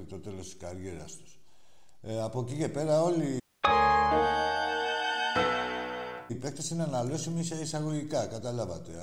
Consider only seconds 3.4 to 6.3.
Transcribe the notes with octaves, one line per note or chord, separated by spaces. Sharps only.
D2 A#4 C#5 G#5 C6 D#6
A#3 D#4 F#5 A5 G6
B1 B3 E6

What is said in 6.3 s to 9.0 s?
οι παίκτες είναι αναλώσιμοι σε εισαγωγικά, καταλάβατε.